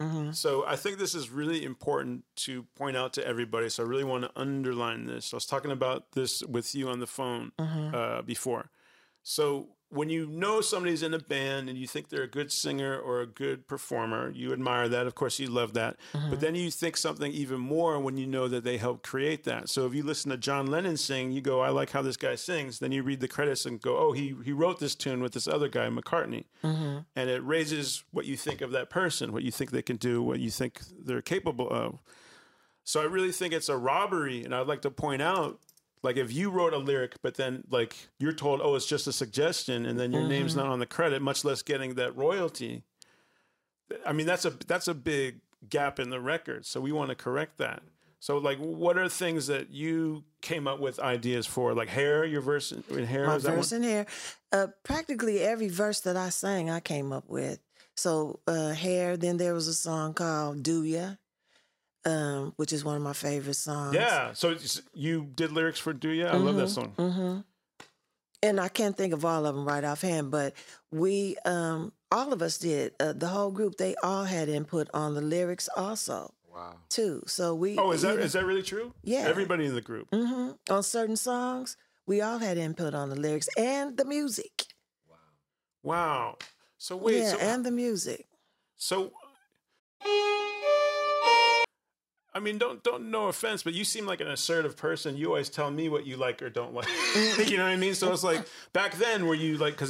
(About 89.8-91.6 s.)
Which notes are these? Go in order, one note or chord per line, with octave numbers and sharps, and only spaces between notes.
G#4
D5
A#4